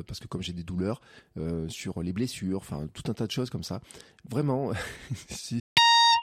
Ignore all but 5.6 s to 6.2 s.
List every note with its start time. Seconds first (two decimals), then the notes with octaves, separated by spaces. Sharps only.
5.77 A#5